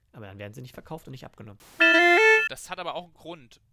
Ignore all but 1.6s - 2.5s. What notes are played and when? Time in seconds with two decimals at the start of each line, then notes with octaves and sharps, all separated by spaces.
1.80 E4 F6 A6 E7 G7
1.94 E4
1.99 F4
2.18 A4